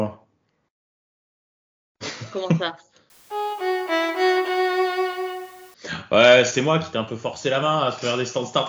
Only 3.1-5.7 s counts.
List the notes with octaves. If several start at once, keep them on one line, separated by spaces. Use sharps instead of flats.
G#4
F#4
E4
F#4
F#4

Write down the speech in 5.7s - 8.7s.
Ouais, c'est moi qui t'ai un peu forcé la main à faire des stands Star